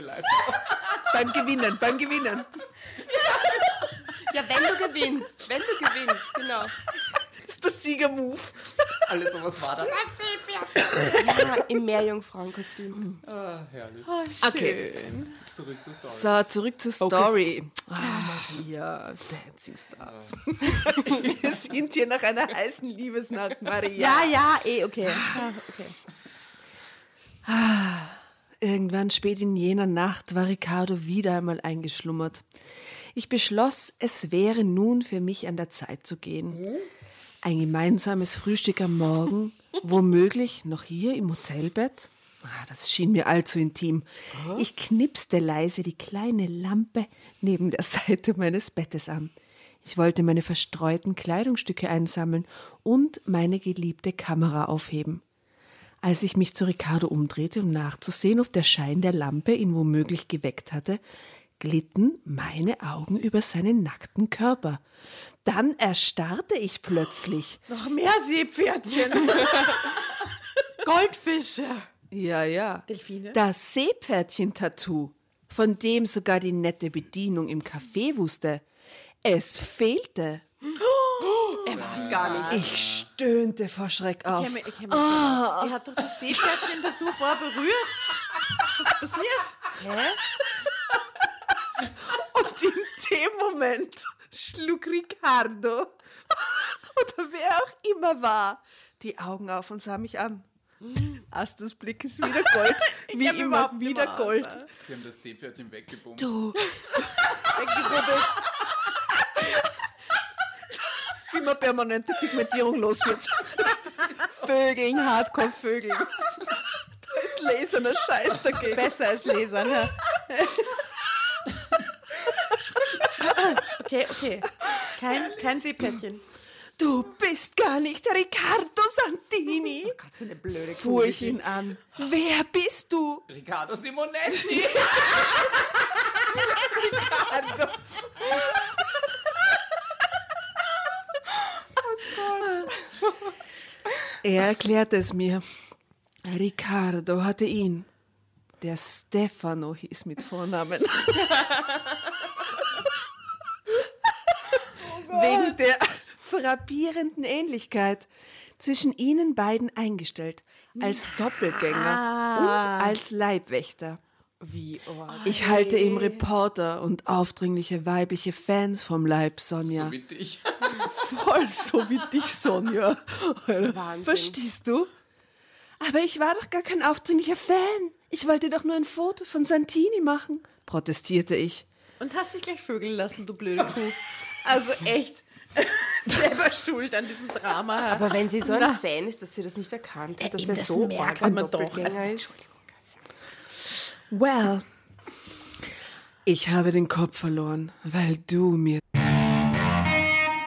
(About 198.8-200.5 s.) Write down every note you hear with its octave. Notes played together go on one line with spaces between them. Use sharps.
D2
F2
D#4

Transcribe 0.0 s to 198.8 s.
live Beim Gewinnen, beim Gewinnen. Ja, wenn du gewinnst, wenn du gewinnst, genau. Das ist der Siegermove. Alles sowas war da. Ja, im Meerjungfrauenkostüm. Ah, herrlich. Okay. Zurück zur Story. So, zurück zur Story. Ah, Maria, Dancing Stars. Wir sind hier nach einer heißen Liebesnacht, Maria. Ja, ja, eh, okay. Ja, okay. Irgendwann spät in jener Nacht war Ricardo wieder einmal eingeschlummert. Ich beschloss, es wäre nun für mich an der Zeit zu gehen. Ein gemeinsames Frühstück am Morgen, womöglich noch hier im Hotelbett. Ah, das schien mir allzu intim. Ich knipste leise die kleine Lampe neben der Seite meines Bettes an. Ich wollte meine verstreuten Kleidungsstücke einsammeln und meine geliebte Kamera aufheben. Als ich mich zu Ricardo umdrehte, um nachzusehen, ob der Schein der Lampe ihn womöglich geweckt hatte, glitten meine Augen über seinen nackten Körper. Dann erstarrte ich plötzlich. Noch mehr Seepferdchen. Goldfische. Ja, ja. Delfine? Das Seepferdchen-Tattoo, von dem sogar die nette Bedienung im Café wusste. Es fehlte. Er war es gar nicht. Ich stöhnte vor Schreck auf. Ich ich mich schon. Sie hat doch das Seepferdchen-Tattoo vorher berührt. Was ist passiert? Hä? Und in dem Moment schlug Ricardo, oder wer auch immer war, die Augen auf und sah mich an. Astes Blick ist wieder Gold, wie immer überhaupt wieder nicht Gold. Wir haben das Seepferdchen weggebumst. Du, Weggerubbelt. Man permanente Pigmentierung los wird. Vögeln, Hardcore-Vögeln. Da ist laserner Scheiß dagegen. Besser als Lesern. Ja. Okay, okay. Kein, kein Seepferdchen. Du bist gar nicht der Riccardo Santini. Gott, so eine blöde Fuhr ich ihn an. Wer bist du? Riccardo Simonetti. Er erklärte es mir. Riccardo hatte ihn. Der Stefano hieß mit Vornamen. Wegen der frappierenden Ähnlichkeit zwischen ihnen beiden eingestellt. Als Doppelgänger und als Leibwächter. Wie, oh. Ich halte ihm Reporter und aufdringliche weibliche Fans vom Leib, Sonja. So wie dich. Voll so wie dich, Sonja. Wahnsinn. Verstehst du? Aber ich war doch gar kein aufdringlicher Fan. Ich wollte doch nur ein Foto von Santini machen, protestierte ich. Und hast dich gleich vögeln lassen, du blöde Kuh. Also echt. Selber schuld an diesem Drama. Aber wenn sie so ein Fan ist, dass sie das nicht erkannt hat, dass eben, der das so merkt man doch. Also, ist. Well, ich habe den Kopf verloren, weil du mir